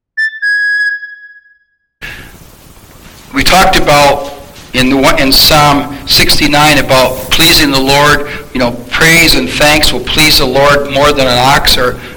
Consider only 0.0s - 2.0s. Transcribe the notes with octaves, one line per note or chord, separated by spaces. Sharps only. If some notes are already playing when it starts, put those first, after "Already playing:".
A6
G#6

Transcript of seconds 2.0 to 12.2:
we talked about in the in Psalm 69 about pleasing the Lord. You know, praise and thanks will please the Lord more than an ox or